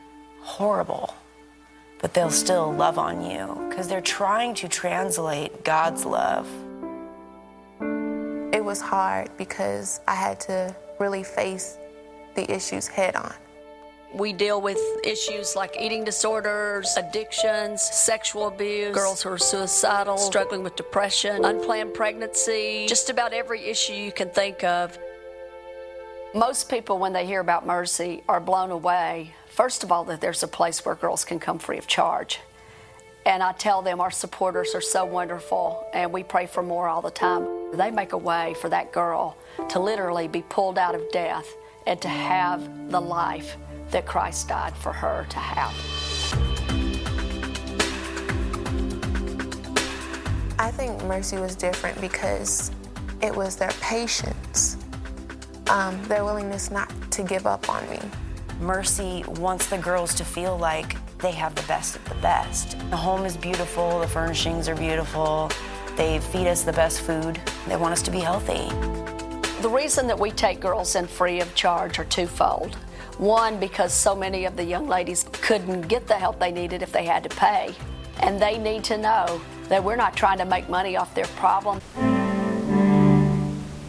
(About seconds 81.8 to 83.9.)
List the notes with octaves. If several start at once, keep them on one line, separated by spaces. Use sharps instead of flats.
A2 G3 A3 C4
D2 D3 G3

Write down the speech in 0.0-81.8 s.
horrible, but they'll still love on you because they're trying to translate God's love. It was hard because I had to really face the issues head on. We deal with issues like eating disorders, addictions, sexual abuse, girls who are suicidal, struggling with depression, unplanned pregnancy, just about every issue you can think of. Most people, when they hear about Mercy, are blown away. First of all, that there's a place where girls can come free of charge. And I tell them our supporters are so wonderful, and we pray for more all the time. They make a way for that girl to literally be pulled out of death and to have the life that Christ died for her to have. I think Mercy was different because it was their patience, um, their willingness not to give up on me. Mercy wants the girls to feel like they have the best of the best. The home is beautiful, the furnishings are beautiful, they feed us the best food, they want us to be healthy. The reason that we take girls in free of charge are twofold. One, because so many of the young ladies couldn't get the help they needed if they had to pay. And they need to know that we're not trying to make money off their problem,